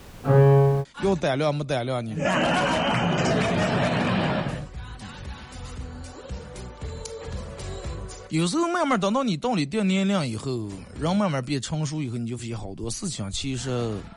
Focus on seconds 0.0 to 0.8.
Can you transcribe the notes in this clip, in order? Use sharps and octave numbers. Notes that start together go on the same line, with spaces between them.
C#3